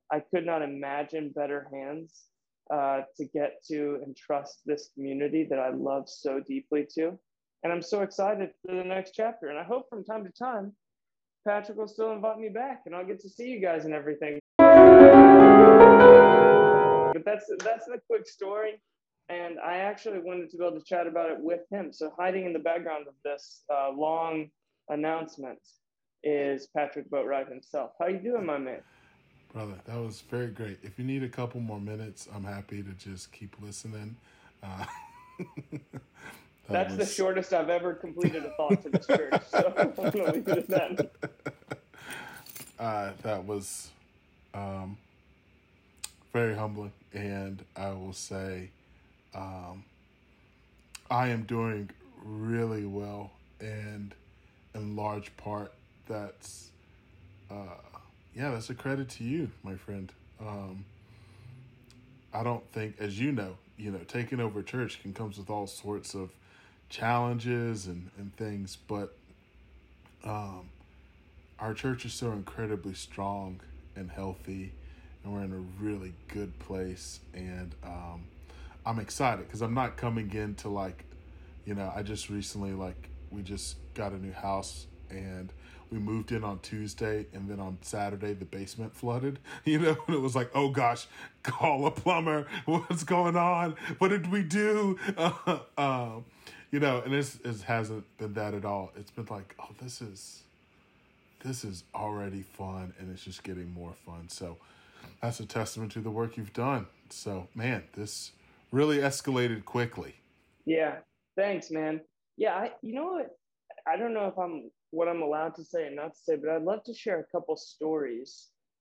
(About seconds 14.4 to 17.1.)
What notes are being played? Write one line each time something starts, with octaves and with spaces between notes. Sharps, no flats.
C#4 E4
F#4
F4
C#4
G4
G#3 G#4
A4
G#3 A#4
B4